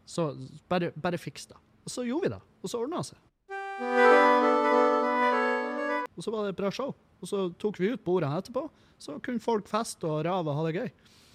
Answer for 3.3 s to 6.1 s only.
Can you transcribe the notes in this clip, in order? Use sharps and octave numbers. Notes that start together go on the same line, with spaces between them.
G4
B3
B4
A4
D4 B4
D4 A4
B4
B3 A4
A4
B3 B4
D5
A4 C#5
D4
C#5
B4